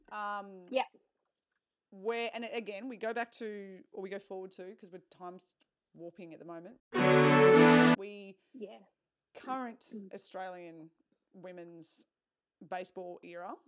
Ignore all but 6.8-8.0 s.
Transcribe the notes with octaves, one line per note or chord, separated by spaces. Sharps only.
D3 F#3 B3 F#4
A4
E3 B3 D4